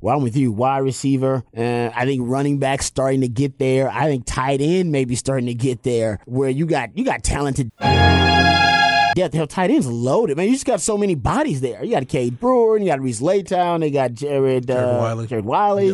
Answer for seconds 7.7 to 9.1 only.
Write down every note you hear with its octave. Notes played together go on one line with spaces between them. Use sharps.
F2 C3 D#3 F5 G#5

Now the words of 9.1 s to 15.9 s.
depth. Hell, tight end's loaded, man. You just got so many bodies there. You got Cade Brewer, and you got Reese Leitao, they got Jared, uh, Jared Wiley. Jared Wiley.